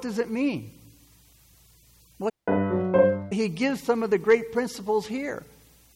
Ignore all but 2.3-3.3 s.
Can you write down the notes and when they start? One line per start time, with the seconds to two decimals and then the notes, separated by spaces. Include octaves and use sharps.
2.48 G2 B4
2.70 F#3
2.94 G2 C5